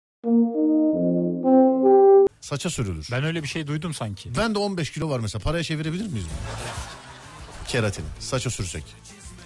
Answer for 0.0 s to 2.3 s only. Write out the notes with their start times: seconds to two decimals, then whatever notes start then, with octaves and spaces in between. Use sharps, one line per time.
0.25 A#3
0.55 D#4
0.93 F2
1.44 C4
1.83 G4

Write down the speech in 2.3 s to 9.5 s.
Saça sürülür. Ben öyle bir şey duydum sanki. Ben de 15 kilo var mesela. Paraya çevirebilir miyiz bunu? Keratin. Saça sürsek.